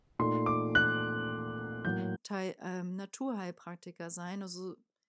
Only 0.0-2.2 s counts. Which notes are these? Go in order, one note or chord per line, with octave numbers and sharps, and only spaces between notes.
A#2 A3 D#4 C6
D6
F#6
A2 F#3 A#3 G6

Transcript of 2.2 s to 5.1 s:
äh, Naturheilpraktiker sein. Also